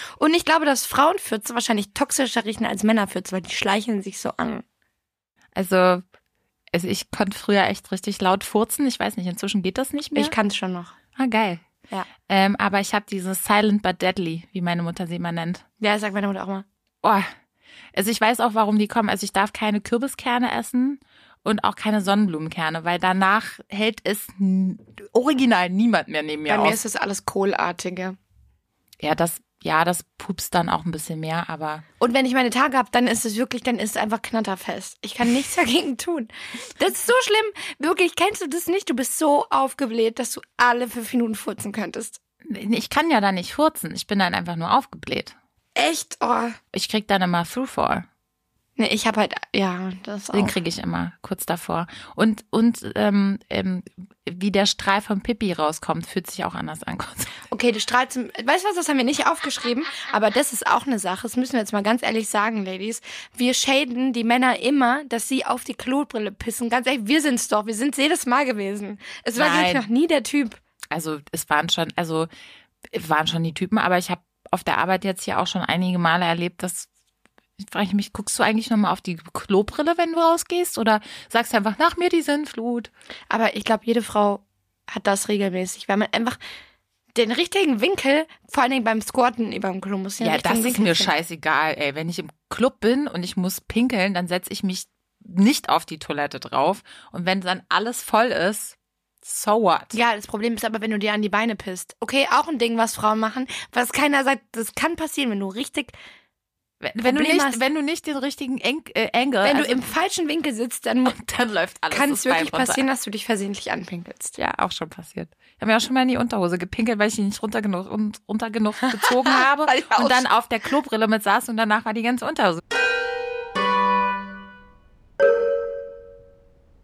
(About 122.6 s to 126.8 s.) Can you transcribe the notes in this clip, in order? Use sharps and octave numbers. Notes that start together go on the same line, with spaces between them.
A#4 B4 G5
G3 B4 D5 C#6 A6
A#4 C#5